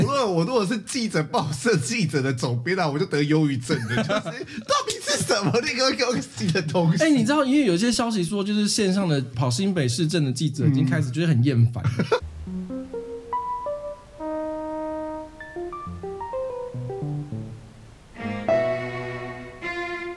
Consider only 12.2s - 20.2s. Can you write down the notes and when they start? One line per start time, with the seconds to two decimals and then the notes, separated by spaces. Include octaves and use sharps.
12.22 D#2
12.47 F#3
12.70 C4
12.94 A#4
13.33 B5
13.66 D5
14.21 D#4
15.40 A6
15.56 F4
15.73 D6
15.87 F2
16.03 G4
16.21 A#5
16.33 C5
16.50 B4
16.74 B2
16.90 G4
17.02 D3
17.32 A2
18.17 G#2 A#3
18.48 B2 F#4 E5
19.62 F4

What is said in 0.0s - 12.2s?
无论我如果是记者报社记者的总编啊，我就得忧郁症的，就是到底是什么那个给我写的东西？哎、欸，你知道，因为有些消息说，就是线上的跑新北市政的记者已经开始觉得很厌烦。